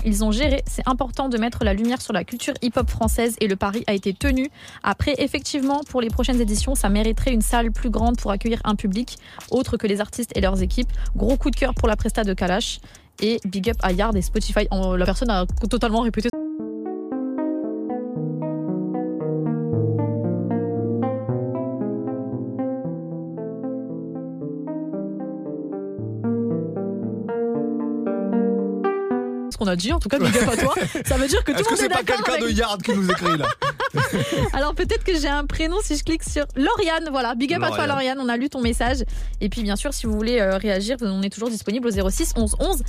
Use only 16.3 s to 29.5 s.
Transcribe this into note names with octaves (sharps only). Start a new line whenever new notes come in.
D#4
A3
F#4
C4
D#4
A3
B3
D#3
D#4
F#3
B3
D#3
A#3
A2
D4
F3
A#3
A2
C4
B2
E4
G#3
C4
B2
C4
E3
E3
A3
C4
E3
C4
D3
D#4
G3
C4
D3
G3
A2
A#3
E3
G3
A2
A#3
D3
D3
G3
A#3
D3
G4
B3